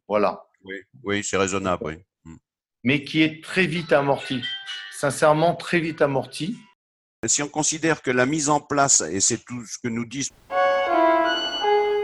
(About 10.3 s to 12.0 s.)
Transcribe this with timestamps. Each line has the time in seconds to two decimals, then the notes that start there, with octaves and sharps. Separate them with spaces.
10.52 C#5 F#5
10.89 E4 F4
11.26 F#6
11.62 G#4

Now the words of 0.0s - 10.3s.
Voilà. Oui, oui c'est raisonnable. Oui. Hmm. Mais qui est très vite amorti. Sincèrement, très vite amorti. Si on considère que la mise en place, et c'est tout ce que nous disent